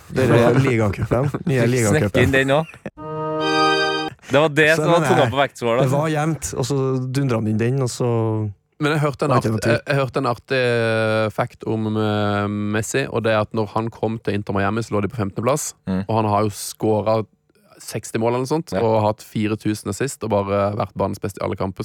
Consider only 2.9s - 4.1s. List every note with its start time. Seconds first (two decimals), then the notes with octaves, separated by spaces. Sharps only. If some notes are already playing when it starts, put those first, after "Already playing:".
3.01 D#3 D#4
3.41 G4 D#6 G6